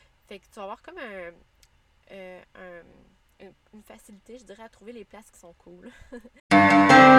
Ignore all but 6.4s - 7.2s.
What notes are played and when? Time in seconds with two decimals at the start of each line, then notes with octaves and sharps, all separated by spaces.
6.51 G2
6.70 G2
6.89 D3 C4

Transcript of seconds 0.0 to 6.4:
Fait que tu vas avoir comme un, euh, une, facilité, je dirais, à trouver les places qui sont cool.